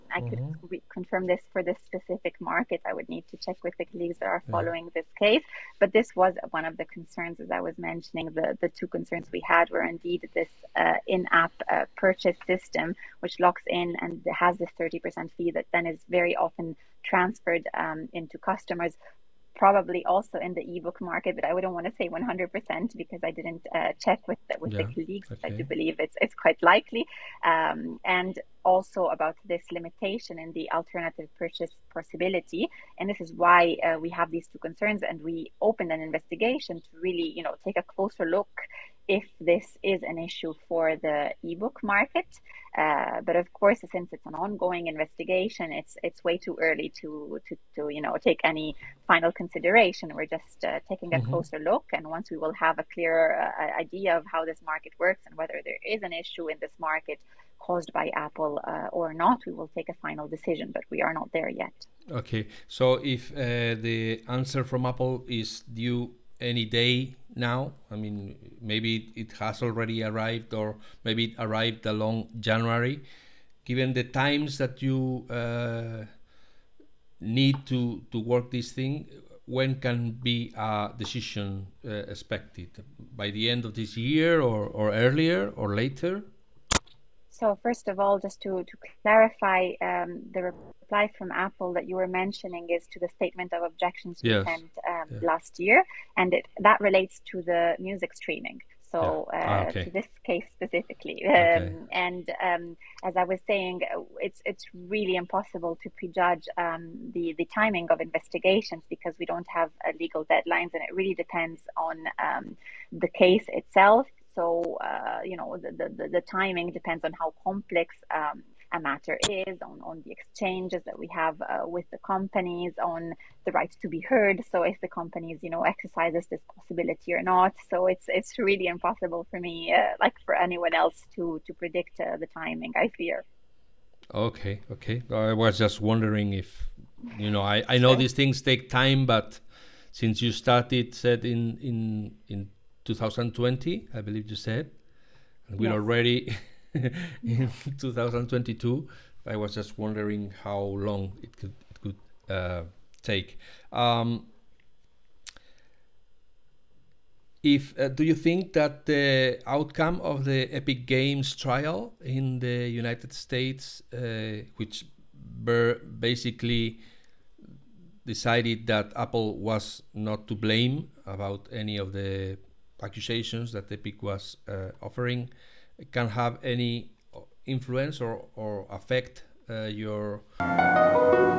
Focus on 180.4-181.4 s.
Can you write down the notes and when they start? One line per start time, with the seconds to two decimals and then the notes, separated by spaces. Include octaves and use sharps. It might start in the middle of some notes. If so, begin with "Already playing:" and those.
Already playing: F2 F5
180.59 F#5
180.76 D#5
180.95 B4
181.13 F#4